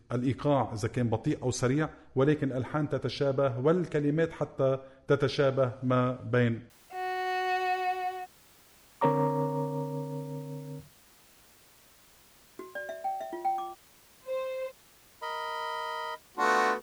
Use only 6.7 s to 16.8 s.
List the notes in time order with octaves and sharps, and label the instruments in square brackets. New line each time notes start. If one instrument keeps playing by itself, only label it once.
[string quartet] F#4
[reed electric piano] D3 C4 A#4 C#5 A#5 D6
[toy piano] F#4
D5
E5
G5
E5
F4
G5
D6
[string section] C5
[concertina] A#4 D#5 B5
[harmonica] A3 B3 F#4 [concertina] D4 F4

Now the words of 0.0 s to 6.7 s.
الإيقاع إذا كان بطيء أو سريع ولكن الألحان تتشابه والكلمات حتى تتشابه ما بين